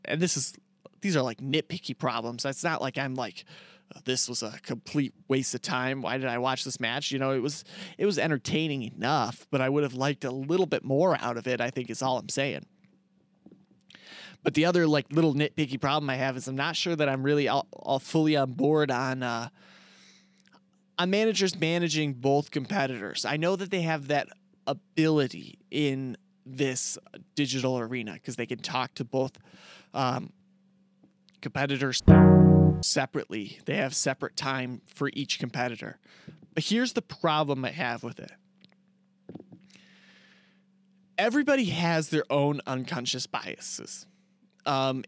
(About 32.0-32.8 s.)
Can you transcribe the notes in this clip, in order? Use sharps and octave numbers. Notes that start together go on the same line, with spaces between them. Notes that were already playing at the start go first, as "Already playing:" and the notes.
F#2 D#3 F#3